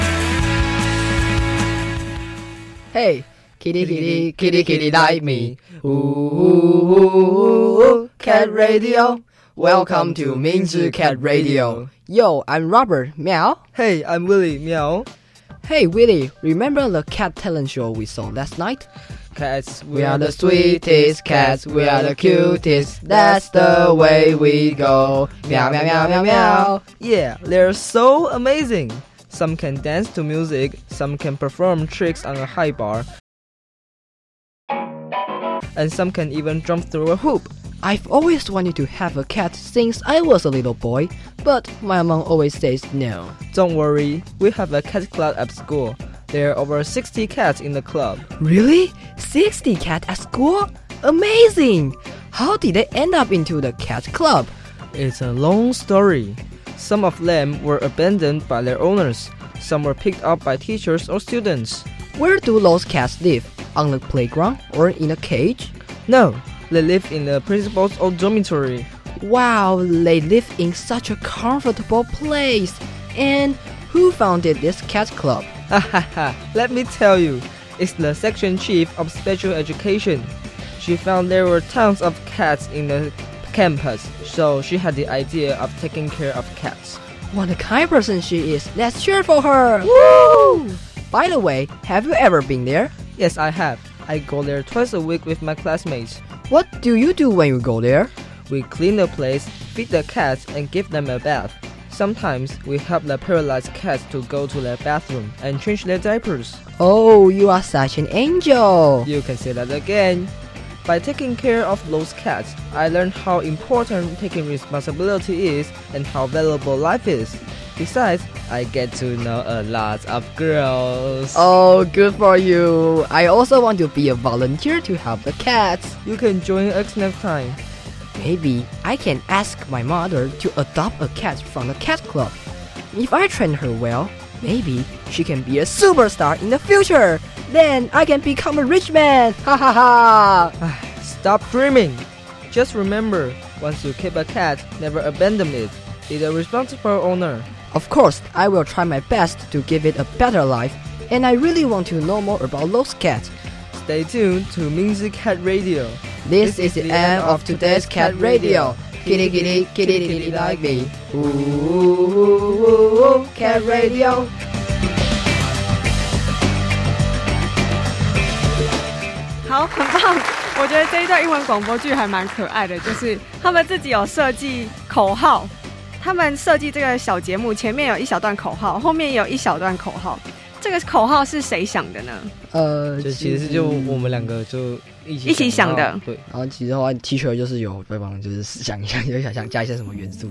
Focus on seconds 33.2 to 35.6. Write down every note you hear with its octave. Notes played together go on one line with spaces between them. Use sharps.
A2 F3 F#3 A#3 C#5 G#5
D#2
D5 D#5 F#5 G5 B5
B1 D#3 F#3 G#3 B3 C5
F#3 A#3 C#4 E4